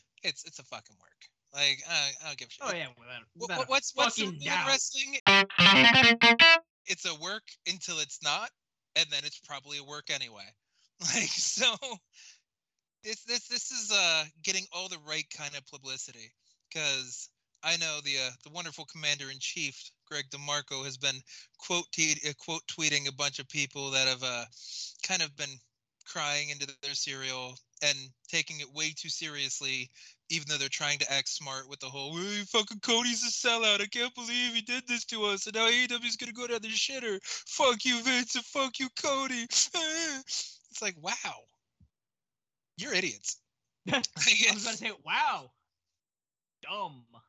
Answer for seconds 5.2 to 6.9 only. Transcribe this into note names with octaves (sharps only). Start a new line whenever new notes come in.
G3
F3
G3
C3
A#3
C4
A#3
A#3
E4